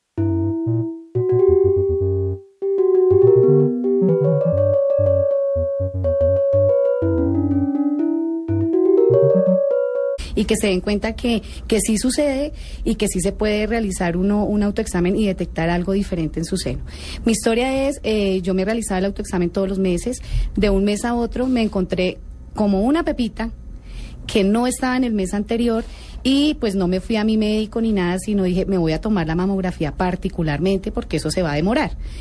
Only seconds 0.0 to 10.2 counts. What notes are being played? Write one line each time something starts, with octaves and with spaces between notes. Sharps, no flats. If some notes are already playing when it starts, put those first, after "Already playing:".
G2 E4
F#2
G2
A#2
A#2 F#4
A#2 F#4
G4
E2
F#2
F#2
E2
F#2
G4
F#4
F#4
G2 G4
A#2 G4
A#4
B2
D3 B3
B3
G4
F#3
E3 B4
D3
E3 C#5
D3
E3 D5
F#2
G2 C#5
C#5
D5
G2
F#2 C#5
C#5
E2
F#2
F#2
E2 C#5
E2 C#5
F#2
C#5
G2 C#5
B4
B4
F#2 E4
E2 C#4
F#2
D4
C#4
D4
E4
G2 E4
E4
F#4
G4
A#4
B2
C#5
C#3
F#3 D5
F#3 C#5
B4
C#5